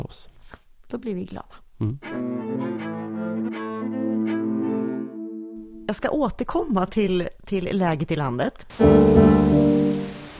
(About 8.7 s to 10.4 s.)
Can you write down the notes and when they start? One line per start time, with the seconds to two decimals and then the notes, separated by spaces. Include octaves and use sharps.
8.79 D2 D3 G3 A3 A#3
9.15 D2 D3 G3 A3 A#3
9.52 D3 G3 A#3